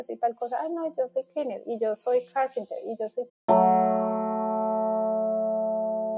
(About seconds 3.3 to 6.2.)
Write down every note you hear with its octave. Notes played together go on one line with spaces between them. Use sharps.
F#3 A3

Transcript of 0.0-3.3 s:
soy tal cosa, ah no, yo soy cleaner y yo soy carpenter y yo soy